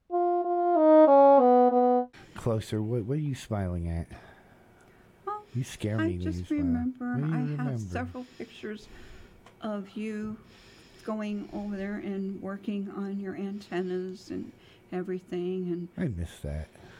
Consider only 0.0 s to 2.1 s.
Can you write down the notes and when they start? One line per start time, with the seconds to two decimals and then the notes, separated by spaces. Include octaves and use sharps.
0.12 F4
0.44 F4
0.77 D#4
1.08 C#4
1.40 B3
1.72 B3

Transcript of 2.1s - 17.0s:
closer. What, what are you smiling at? you scare me. I just remember What do you I remember? have several pictures of you going over there and working on your antennas and everything and I miss that.